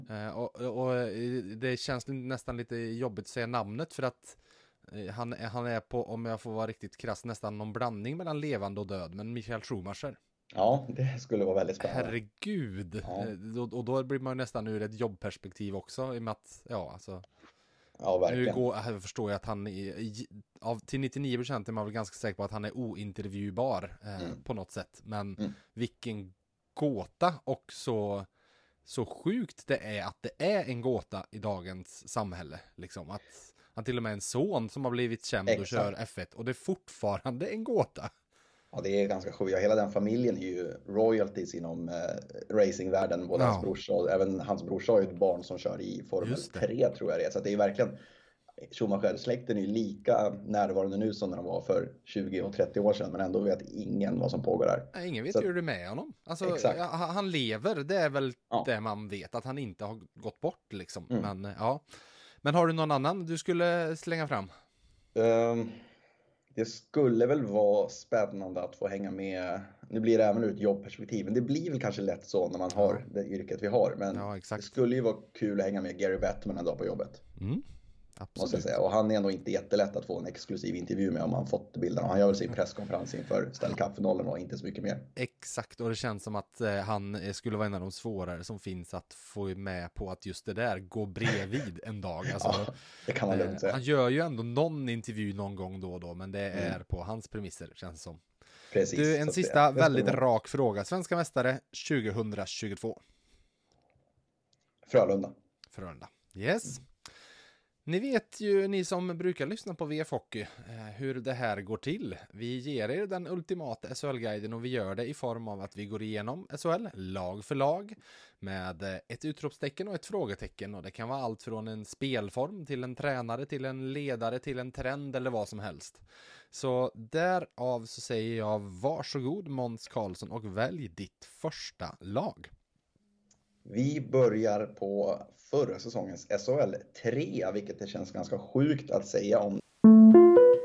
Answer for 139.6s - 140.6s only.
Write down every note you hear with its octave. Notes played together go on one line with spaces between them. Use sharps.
A3
F4
B4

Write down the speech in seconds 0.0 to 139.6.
Uh, och, och, eh, det känns nästan lite jobbigt att säga namnet för att han, han är på, om jag får vara riktigt krass, nästan någon blandning mellan levande och död. Men Michael Schumacher. Ja, det skulle vara väldigt spännande. Herregud! Ja. Och, och då blir man nästan ur ett jobbperspektiv också, i och med att, ja, alltså. Ja, verkligen. Nu går, jag förstår jag att han är, av, till 99 procent är man väl ganska säker på att han är ointervjubar eh, mm. på något sätt. Men mm. vilken gåta och så, så sjukt det är att det är en gåta i dagens samhälle. Liksom att han till och med en son som har blivit känd Exakt. och kör F1 och det är fortfarande en gåta. Ja, det är ganska sjukt. Hela den familjen är ju royalties inom eh, racingvärlden. Både ja. hans brorsa och även hans brorsa har ju ett barn som kör i Formel 3 tror jag det är. Så det är verkligen Schumacher-släkten är ju lika närvarande nu som när de var för 20 och 30 år sedan, men ändå vet ingen vad som pågår där. Ingen vet så, ju hur det är med honom. Alltså, exakt. han lever, det är väl ja. det man vet, att han inte har gått bort liksom. Mm. Men, ja. men har du någon annan du skulle slänga fram? Um, det skulle väl vara spännande att få hänga med. Nu blir det även ur ett jobbperspektiv, men det blir väl kanske lätt så när man har det yrket vi har. Men ja, det skulle ju vara kul att hänga med Gary Bettman en dag på jobbet. Mm. Absolut. Måste jag säga. Och han är ändå inte jättelätt att få en exklusiv intervju med om man fått bilderna. Han gör väl sin presskonferens inför Stanley Cup-finalen och inte så mycket mer. Exakt, och det känns som att eh, han skulle vara en av de svårare som finns att få med på att just det där går bredvid en dag. Alltså, ja, det kan man lugnt säga. Han gör ju ändå någon intervju någon gång då och då, men det är mm. på hans premisser känns som. Precis. Du, en sista väldigt rak fråga. Svenska mästare 2022. Frölunda. Frölunda. Yes. Mm. Ni vet ju, ni som brukar lyssna på VF Hockey, eh, hur det här går till. Vi ger er den ultimata SHL-guiden och vi gör det i form av att vi går igenom SHL, lag för lag, med eh, ett utropstecken och ett frågetecken. Och det kan vara allt från en spelform till en tränare, till en ledare, till en trend eller vad som helst. Så därav så säger jag varsågod Måns Karlsson och välj ditt första lag. Vi börjar på förra säsongens SHL 3, vilket det känns ganska sjukt att säga om